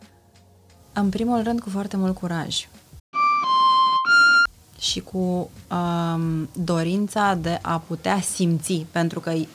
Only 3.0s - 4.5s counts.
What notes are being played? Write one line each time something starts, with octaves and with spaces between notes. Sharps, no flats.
D6
C6
F6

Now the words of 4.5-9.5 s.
și cu um, dorința de a putea simți, pentru că